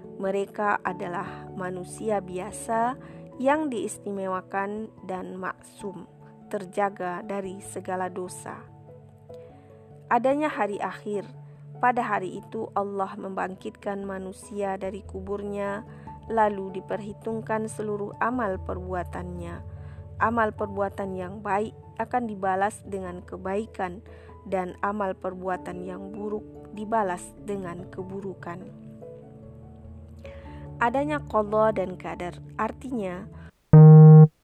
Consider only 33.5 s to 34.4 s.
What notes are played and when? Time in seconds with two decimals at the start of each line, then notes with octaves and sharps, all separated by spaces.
33.73 D#3